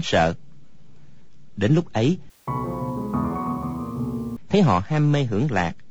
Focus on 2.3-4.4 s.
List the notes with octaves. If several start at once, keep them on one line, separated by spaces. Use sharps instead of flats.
B1 B5 C#6
F3
B1
G#3
E2 C#6 D#6
C6 D6
F#3 B5 C#6
E2 C#6 D#6
E2 C6 D6
A#2
B1
A#2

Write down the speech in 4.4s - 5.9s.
thấy họ ham mê hưởng lạc,